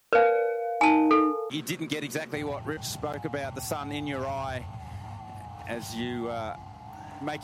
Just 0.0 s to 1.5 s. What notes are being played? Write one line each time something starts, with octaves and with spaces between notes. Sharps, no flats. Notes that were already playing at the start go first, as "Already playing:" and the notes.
A#4 B4 F5
D#4 G#5 A5
A4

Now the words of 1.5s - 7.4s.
you didn't get exactly what Rich spoke about the sun in your eye as you uh, make